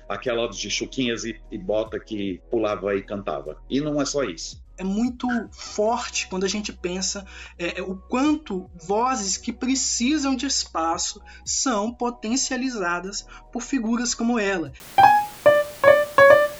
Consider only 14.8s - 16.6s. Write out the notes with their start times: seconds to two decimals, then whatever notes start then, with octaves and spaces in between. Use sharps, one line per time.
14.98 G5
15.03 G#5
15.46 D5
15.84 C#5
15.88 D5
16.18 C#5
16.30 D5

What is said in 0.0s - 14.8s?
aquela de chuquinhas e, e bota que pulava e cantava. E não é só isso é muito forte quando a gente pensa é, é, o quanto vozes que precisam de espaço são potencializadas por figuras como ela,